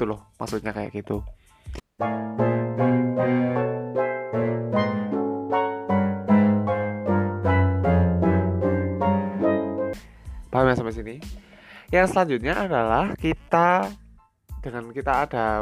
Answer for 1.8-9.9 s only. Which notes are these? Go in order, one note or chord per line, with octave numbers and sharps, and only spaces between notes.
A2 A#4 D5 F5 G#5 C#6
A#2 G#4 C5 E5 A5 C6
B2 G4 C5 F5 G#5 C#6
B2 C5 D#5 G5
A4 C#5 F#5 A5 C#6
G4 C5 E5 G#5
A#2 A4 C#5 E5
G#2 B4 D#5 G5 C6
C#4 F#4 A4
A4 C#5 F#5 A#5 C#6
G2 A#4 C#5 F#5 B5
G#2 B4 E5 G5 B5
G#2 C5 F5 G#5 C#6
G2 F4 A#4 D5
F#2 B4 E5 G#5 B5
F2 G#4 C#5 F5
F#2 E4 G4 B4 E5 G#5
F#2 D4 G4 C5
G2 G#4 C#5 F5 A#5 C#6
C#4 E4 A4 C5 D#5
C5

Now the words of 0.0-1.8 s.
gitu loh. Maksudnya kayak gitu.